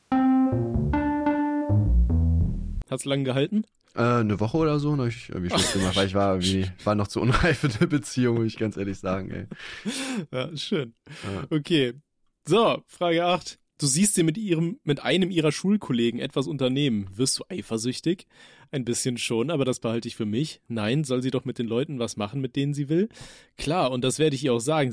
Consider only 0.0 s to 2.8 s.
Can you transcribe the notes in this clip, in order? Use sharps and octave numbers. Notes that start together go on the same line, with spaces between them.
C4
A#2
D2
D4
D4
G#2
A#1
E2
D#1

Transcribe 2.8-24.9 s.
Hat's lang gehalten? Äh, eine Woche oder so, habe ich irgendwie Schluss gemacht, weil ich war irgendwie, war noch zu unreif in der Beziehung, muss ich ganz ehrlich sagen, ey. Ja, schön. Ja. Okay. So, Frage 8. Du siehst dir mit ihrem, mit einem ihrer Schulkollegen etwas unternehmen. Wirst du eifersüchtig? Ein bisschen schon, aber das behalte ich für mich. Nein, soll sie doch mit den Leuten was machen, mit denen sie will? Klar, und das werde ich ihr auch sagen.